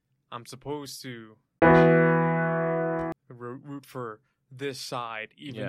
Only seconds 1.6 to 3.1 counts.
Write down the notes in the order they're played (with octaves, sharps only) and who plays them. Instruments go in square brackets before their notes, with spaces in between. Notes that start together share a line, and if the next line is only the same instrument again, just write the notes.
[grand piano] E3 B3 F#4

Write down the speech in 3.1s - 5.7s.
root for this side even Yeah.